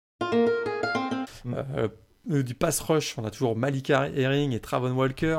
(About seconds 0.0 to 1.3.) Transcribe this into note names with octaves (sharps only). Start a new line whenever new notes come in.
F4
A#3
A#4
G#4
F5
C4
C4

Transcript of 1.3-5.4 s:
Euh, du pass rush, on a toujours Malika Herring et Travon Walker.